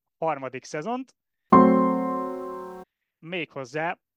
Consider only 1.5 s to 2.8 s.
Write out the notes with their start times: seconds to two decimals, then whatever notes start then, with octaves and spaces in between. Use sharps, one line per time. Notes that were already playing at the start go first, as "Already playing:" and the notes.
1.52 F#3 A3 C4 C6